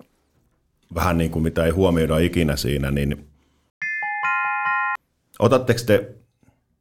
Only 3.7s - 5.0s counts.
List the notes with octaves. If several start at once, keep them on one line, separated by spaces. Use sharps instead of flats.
A6 C7 D#7
G#5
C6 F6 A#6 D#7
G#5
C6 F6 A#6 D#7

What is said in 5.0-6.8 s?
otatteko te,